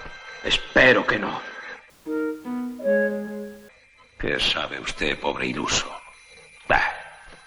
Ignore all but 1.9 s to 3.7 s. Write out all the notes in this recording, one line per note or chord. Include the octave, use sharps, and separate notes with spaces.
D#4 A#4
B3
D#5
G#3 C#5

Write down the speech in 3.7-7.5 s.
¿Qué sabe usted, pobre iluso? Bah.